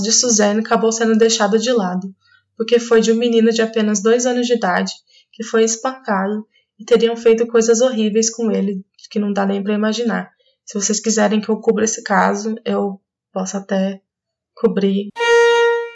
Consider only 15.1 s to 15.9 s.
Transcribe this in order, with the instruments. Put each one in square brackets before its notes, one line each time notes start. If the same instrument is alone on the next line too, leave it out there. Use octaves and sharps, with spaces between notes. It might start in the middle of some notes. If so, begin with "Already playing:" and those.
[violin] A#4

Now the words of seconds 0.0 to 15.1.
de Suzanne acabou sendo deixado de lado, porque foi de um menino de apenas dois anos de idade que foi espancado e teriam feito coisas horríveis com ele que não dá nem para imaginar. Se vocês quiserem que eu cubra esse caso, eu posso até cobrir,